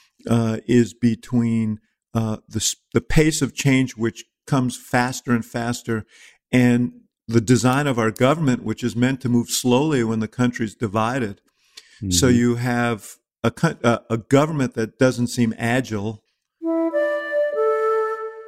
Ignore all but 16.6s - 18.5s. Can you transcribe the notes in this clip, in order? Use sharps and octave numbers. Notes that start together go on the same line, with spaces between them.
E4
D5
A4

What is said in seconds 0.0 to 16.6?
uh, is between uh, the the pace of change, which comes faster and faster, and the design of our government, which is meant to move slowly when the country's divided. Mm-hmm. So you have a, a government that doesn't seem agile